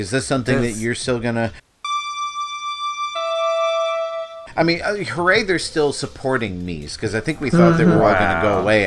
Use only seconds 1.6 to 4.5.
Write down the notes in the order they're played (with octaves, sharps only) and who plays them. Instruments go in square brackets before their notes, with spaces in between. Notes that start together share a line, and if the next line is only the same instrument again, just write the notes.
[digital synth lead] D6
[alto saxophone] E5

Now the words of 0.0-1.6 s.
Is this something This- that you're still gonna?